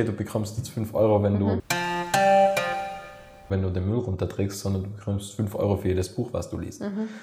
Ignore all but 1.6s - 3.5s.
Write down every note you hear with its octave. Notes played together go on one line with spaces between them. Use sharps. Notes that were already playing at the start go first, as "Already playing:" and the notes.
F3
G3
F3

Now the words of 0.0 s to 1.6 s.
du bekommst jetzt fünf Euro, wenn du, mhm.